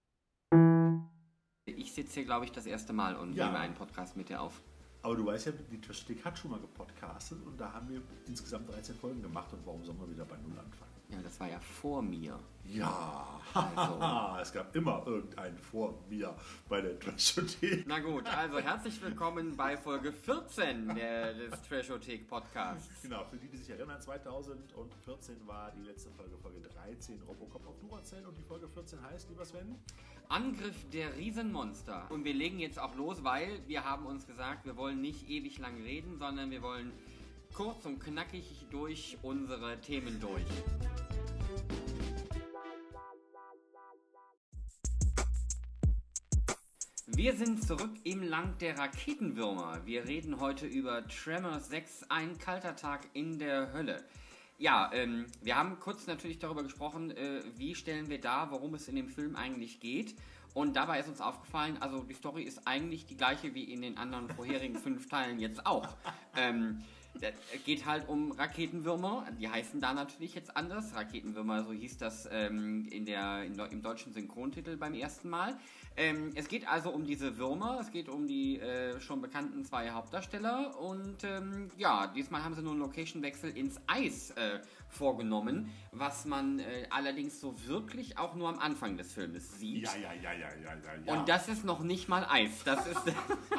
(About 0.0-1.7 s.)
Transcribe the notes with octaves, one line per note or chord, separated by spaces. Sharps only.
E3